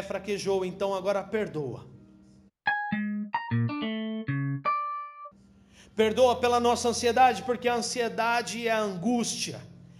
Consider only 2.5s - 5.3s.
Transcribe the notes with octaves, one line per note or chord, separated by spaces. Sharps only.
G#5
G#3
A#5
A#2
D4
A3
C#3
D5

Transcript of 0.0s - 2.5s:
fraquejou, então agora perdoa.